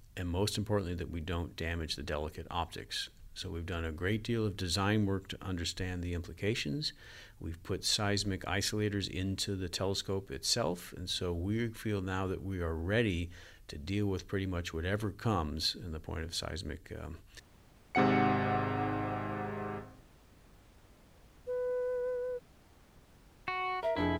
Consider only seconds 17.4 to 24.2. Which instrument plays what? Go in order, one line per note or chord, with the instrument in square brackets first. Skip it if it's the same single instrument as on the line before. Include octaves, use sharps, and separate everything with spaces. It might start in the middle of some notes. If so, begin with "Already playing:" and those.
[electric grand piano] G#1 G#2 C3 F#5 C#7
[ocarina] B4
[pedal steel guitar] F#4
[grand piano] A#4 [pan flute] E5
[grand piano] F1 F2 G#4 [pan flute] D4 [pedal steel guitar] E4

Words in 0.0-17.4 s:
and most importantly, that we don't damage the delicate optics. So we've done a great deal of design work to understand the implications. We've put seismic isolators into the telescope itself, and so we feel now that we are ready to deal with pretty much whatever comes in the point of seismic um,